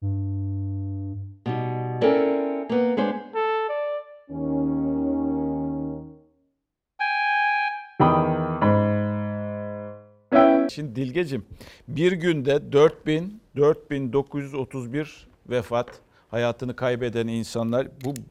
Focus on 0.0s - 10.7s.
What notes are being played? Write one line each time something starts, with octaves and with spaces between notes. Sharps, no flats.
G2
B2 G3 D#4
C4 C#4 E4 A4 A#4 D5
A#3 B3
G#3 B3 D4 C5
A4
D5
D#2 D#3 C#4
G5 G#5
E2 D#3 G5 B5 D#6
G#2 B5
B3 C#4 E4 B4 E5 G5